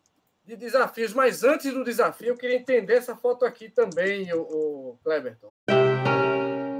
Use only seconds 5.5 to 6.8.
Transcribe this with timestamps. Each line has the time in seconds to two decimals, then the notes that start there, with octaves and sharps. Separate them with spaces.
5.68 C3 E5 G5
6.05 C#4 A#4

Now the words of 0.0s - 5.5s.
de desafios. Mas antes do desafio, eu queria entender essa foto aqui também, o, o Cleberton.